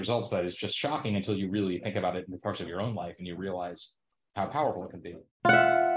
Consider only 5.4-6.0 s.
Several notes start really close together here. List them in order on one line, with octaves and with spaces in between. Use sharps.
F4 F#5 E5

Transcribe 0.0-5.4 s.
results that is just shocking until you really think about it in the course of your own life and you realize how powerful it can be.